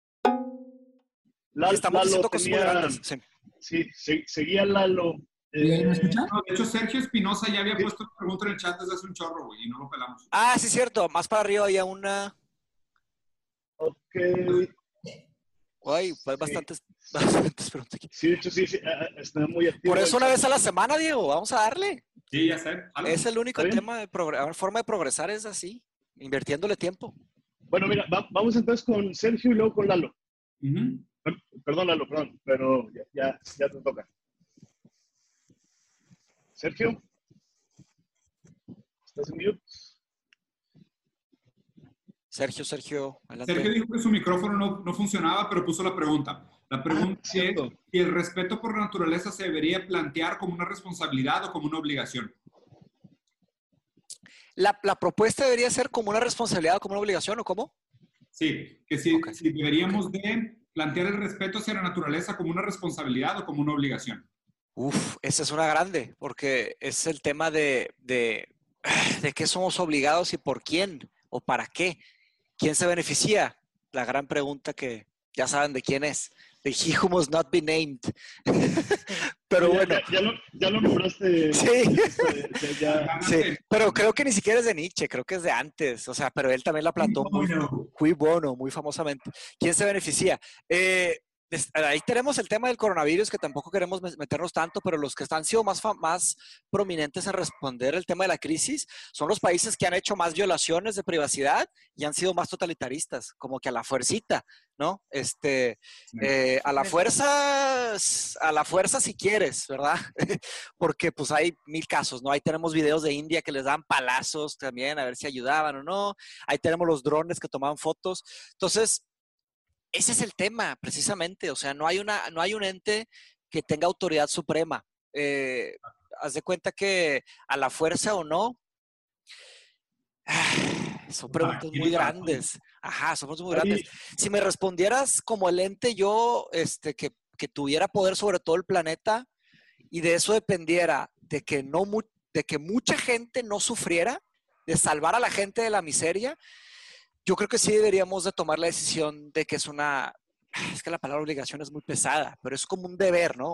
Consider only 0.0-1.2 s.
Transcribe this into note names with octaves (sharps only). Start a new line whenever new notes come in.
B3 C4 G#5